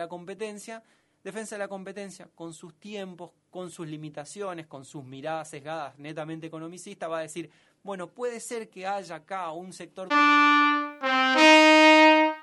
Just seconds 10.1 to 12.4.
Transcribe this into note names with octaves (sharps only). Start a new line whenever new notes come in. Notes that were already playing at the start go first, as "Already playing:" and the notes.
Already playing: D4
C4
D#4